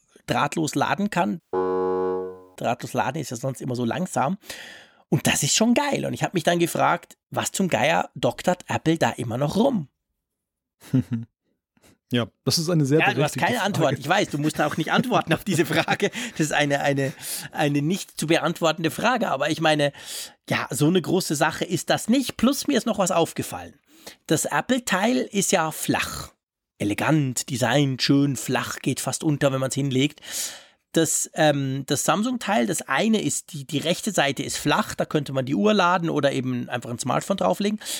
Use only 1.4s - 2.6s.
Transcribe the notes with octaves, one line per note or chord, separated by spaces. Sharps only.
F#2